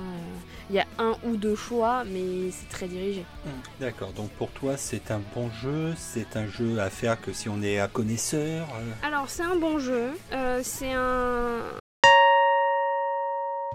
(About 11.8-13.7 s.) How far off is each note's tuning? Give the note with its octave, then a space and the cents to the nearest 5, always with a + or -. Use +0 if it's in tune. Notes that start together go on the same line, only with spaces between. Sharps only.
C#5 +0 A#5 +0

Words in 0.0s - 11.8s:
Euh, Il y a un ou deux choix, mais c'est très dirigé. D'accord. Donc pour toi, c'est un bon jeu. C'est un jeu à faire que si on est à connaisseur. euh, Alors c'est un bon jeu, euh, c'est un...